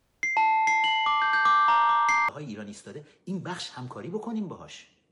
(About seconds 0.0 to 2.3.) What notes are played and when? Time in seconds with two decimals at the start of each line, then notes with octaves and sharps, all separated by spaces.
0.23 C7
0.37 A5
0.67 C7
0.84 F#7
1.06 D6
1.22 G6
1.33 G6
1.45 D6
1.68 A#5
1.89 D6
2.09 C7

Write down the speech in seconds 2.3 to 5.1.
های ایران ایستاده این بخش همکاری بکنیم باهاش.